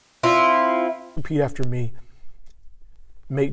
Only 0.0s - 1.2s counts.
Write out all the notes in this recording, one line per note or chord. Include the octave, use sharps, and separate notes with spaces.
C4 E4 F4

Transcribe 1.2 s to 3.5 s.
repeat after me. Make